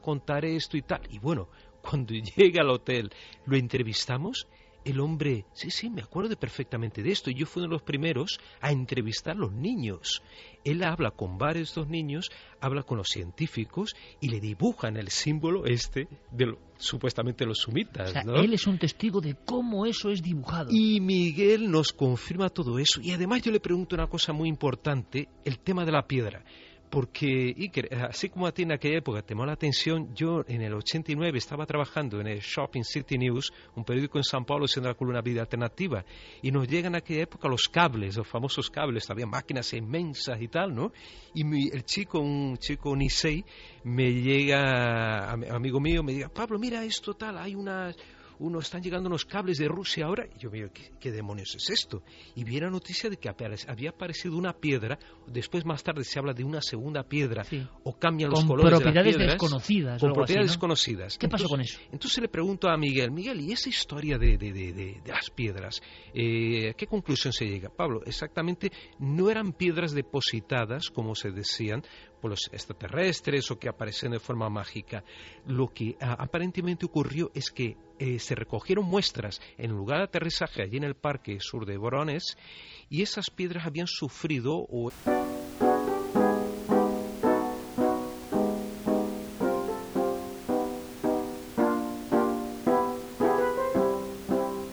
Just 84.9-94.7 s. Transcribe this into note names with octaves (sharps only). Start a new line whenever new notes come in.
B3 D4 F#4 D5
B3 D4 F#4 G#4
G4
G#3 B3 D#4 G4 G#4
G#3 B3 D#4 G4
B3 D#4 F#4 A4
B3 D#4 F#4
G#3 B3 D#4 G4
G#3 B3 D#4 G4
G3 C4 F4 A#4
A4
G3 C4 F4 G4
B3 D#4 G4
B3 D#4 G4
A#3 D4 F4
A#3 D4 F4 G4
B3 E4 G4
B3 E4 G4 G#4
B4
C5
G3 C4 E4 G4
G3 C4 E4 G4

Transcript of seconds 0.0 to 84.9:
contar esto y tal. Y bueno, cuando llega al hotel, lo entrevistamos el hombre, sí, sí, me acuerdo perfectamente de esto, y yo fui uno de los primeros a entrevistar a los niños. Él habla con varios de estos niños, habla con los científicos y le dibujan el símbolo este de supuestamente los sumitas. Él es un testigo de cómo eso es dibujado. Y Miguel nos confirma todo eso. Y además yo le pregunto una cosa muy importante, el tema de la piedra porque Iker, así como a ti en aquella época te la atención, yo en el 89 estaba trabajando en el Shopping City News, un periódico en San Paulo siendo la columna Vida Alternativa, y nos llegan en aquella época los cables, los famosos cables, había máquinas inmensas y tal, ¿no? Y el chico, un chico Nisei, me llega, amigo mío, me diga, Pablo, mira esto tal, hay una uno, están llegando unos cables de Rusia ahora. Y yo miro, ¿qué, demonios es esto? Y vi la noticia de que había aparecido una piedra, después más tarde se habla de una segunda piedra, o cambian los colores de las piedras. desconocidas. Con propiedades desconocidas. ¿Qué pasó con eso? Entonces le pregunto a Miguel, Miguel, ¿y esa historia de, de, de, de las piedras? Eh, qué conclusión se llega? Pablo, exactamente, no eran piedras depositadas, como se decían, por los extraterrestres o que aparecen de forma mágica. Lo que aparentemente ocurrió es que eh, se recogieron muestras en el lugar de aterrizaje allí en el parque sur de Borones y esas piedras habían sufrido o